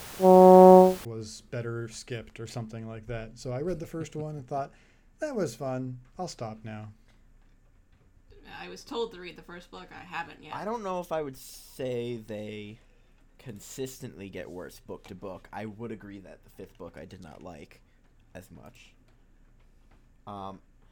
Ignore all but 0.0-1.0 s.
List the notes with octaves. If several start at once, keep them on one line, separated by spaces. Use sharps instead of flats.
F#3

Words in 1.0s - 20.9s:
was better skipped or something like that. So I read the first one and thought that was fun. I'll stop now. I was told to read the first book. I haven't yet. I don't know if I would say they consistently get worse book to book. I would agree that the fifth book I did not like as much. Um,